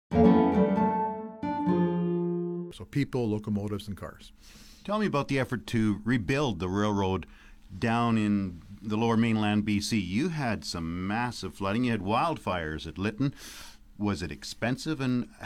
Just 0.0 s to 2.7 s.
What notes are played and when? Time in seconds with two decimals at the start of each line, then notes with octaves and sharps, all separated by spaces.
0.11 E2 A#3 A4 C#5 F5
0.24 A3 B3 C#4 E4
0.52 G3 A3 A4 A#4
0.76 A3 A5
1.43 D4
1.66 F3 F4 G#4